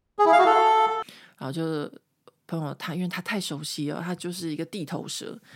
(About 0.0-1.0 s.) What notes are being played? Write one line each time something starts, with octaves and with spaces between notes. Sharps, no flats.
G#4
E4
F5
F#4
A4